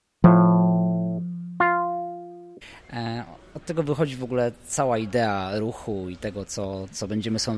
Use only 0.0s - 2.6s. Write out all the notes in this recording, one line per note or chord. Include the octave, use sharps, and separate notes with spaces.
A2 F3
F4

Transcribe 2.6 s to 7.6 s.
E, od tego wychodzi w ogóle cała idea ruchu i tego, co, co będziemy sobie